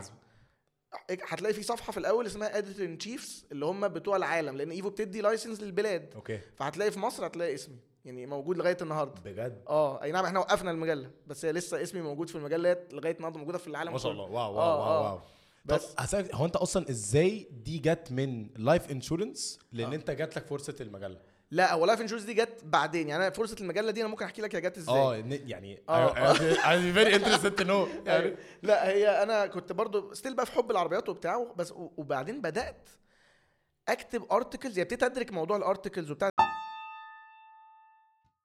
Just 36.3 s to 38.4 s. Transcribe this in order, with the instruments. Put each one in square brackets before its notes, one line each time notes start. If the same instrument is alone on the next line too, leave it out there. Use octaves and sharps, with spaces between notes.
[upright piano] A5 D#6